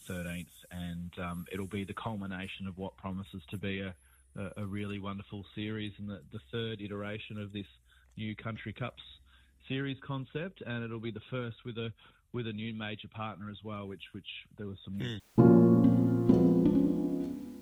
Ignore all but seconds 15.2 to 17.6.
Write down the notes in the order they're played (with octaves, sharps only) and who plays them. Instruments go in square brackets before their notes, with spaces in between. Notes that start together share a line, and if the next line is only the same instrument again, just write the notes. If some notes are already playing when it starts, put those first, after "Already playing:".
[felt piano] A#2 F3 A#3 C#4 F4 [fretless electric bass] A3
[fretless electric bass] C4
[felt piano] F3 G#3 B3 [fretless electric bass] C4
[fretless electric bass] D4
C#4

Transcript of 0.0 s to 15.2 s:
13th, and um, it'll be the culmination of what promises to be a, a, a really wonderful series and the, the third iteration of this new Country Cups series concept, and it'll be the first with a with a new major partner as well, which which there was some news mm.